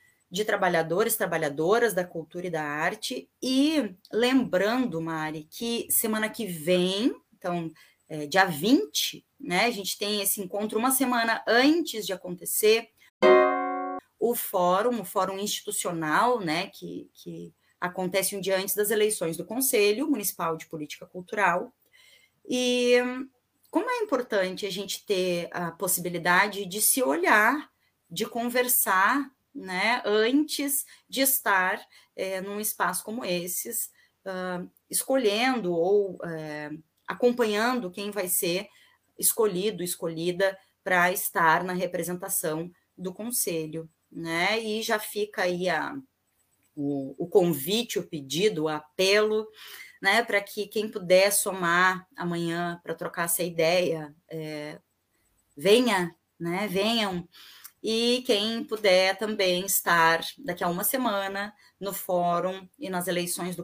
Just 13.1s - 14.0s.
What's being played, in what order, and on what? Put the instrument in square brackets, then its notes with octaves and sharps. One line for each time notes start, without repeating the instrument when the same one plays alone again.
[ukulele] C#4 F#4 C5 [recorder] D#5